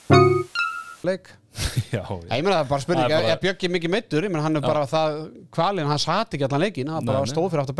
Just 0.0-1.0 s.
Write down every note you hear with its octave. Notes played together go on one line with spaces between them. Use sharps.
G#2 C#3 F4 F#4 D#6 C#7
E6 F6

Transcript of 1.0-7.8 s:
leik. Já, Já, ég meina það er bara spurning, er bara- er Björki mikið meittur ég meina hann er bara það, kvalinn, hann sati ekki allan leikin hann Nei, bara stóð fyrir aftur